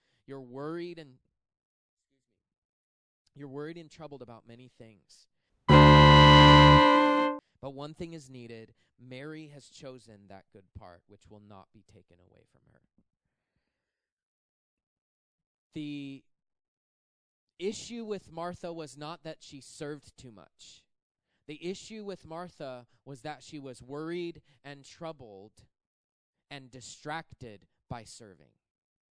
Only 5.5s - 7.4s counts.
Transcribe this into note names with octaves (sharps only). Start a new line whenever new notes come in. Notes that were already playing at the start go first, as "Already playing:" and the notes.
D2 D4 C5 B5